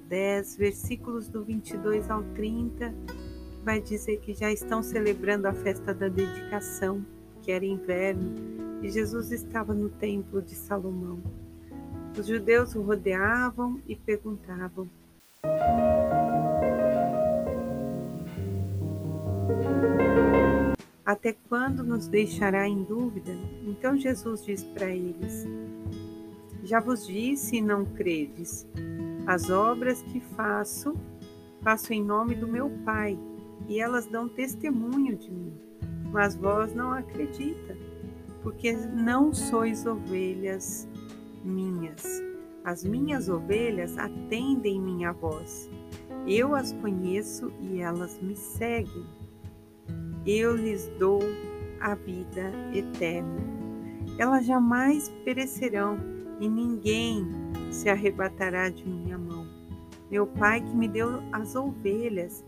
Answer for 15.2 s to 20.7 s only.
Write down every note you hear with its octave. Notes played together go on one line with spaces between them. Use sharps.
D#3 D#5
F5
D#2
D#5
D#2
C#5
D#3 F5
F5
D#3
D#5
D#2
C5
C#3 D#5
F5
F3
D#5
D#2
C#5
D#2 C5
C#3
F3
D#3
G2
G2
D#3
D#3
G2
C3 A#4
C#4
F3
A#4
C#2
C5
C#2 A#4
C5
C3